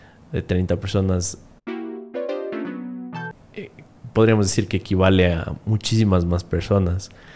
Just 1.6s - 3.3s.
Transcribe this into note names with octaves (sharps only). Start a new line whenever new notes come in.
A#3 E4 F#4 G4
C4 F4 B4 C#5 D5
D4 F4 G4 C5 D5 D#5
A3 A#3 C#4 D4 F4
F#3 B3
B2 E3 A4 A5 G6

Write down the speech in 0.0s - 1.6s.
de 30 personas,